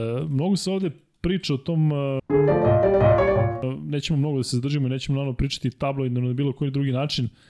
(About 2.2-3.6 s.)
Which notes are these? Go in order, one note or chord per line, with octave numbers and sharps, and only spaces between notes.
D3 G#4
F3 A3 D5
D5
A#2 D#5
G3 D5
D5
A#2 D#5
D5
G3 C#5
D5
A#2 C#5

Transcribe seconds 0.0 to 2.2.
mnogo se ovde priča o tom, uh,